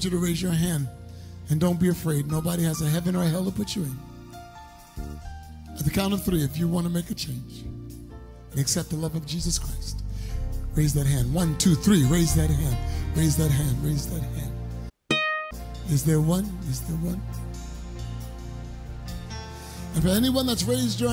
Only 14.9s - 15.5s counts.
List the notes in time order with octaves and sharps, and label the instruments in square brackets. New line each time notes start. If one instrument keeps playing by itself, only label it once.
[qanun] D#5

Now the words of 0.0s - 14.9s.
you to raise your hand and don't be afraid. Nobody has a heaven or a hell to put you in. At the count of three, if you want to make a change and accept the love of Jesus Christ, raise that hand. One, two, three, raise that hand. Raise that hand. Raise that hand.